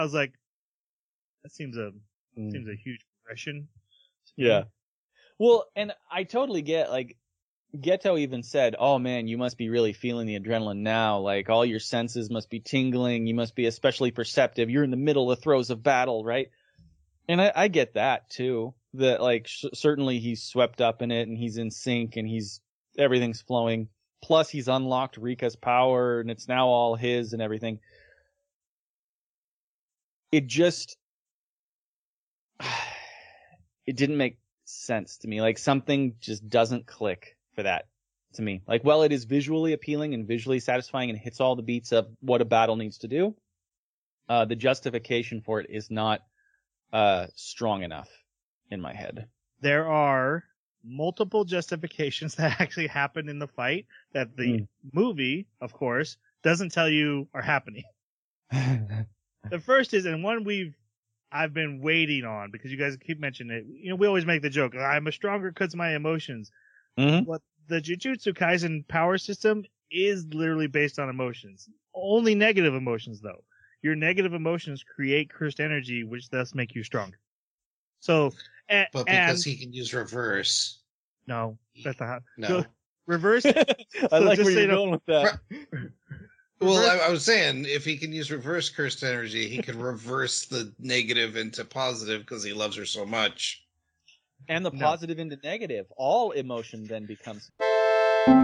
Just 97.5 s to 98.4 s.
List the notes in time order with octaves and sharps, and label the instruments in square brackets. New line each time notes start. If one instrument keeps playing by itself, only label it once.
[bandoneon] A4 C5 E5
[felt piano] C4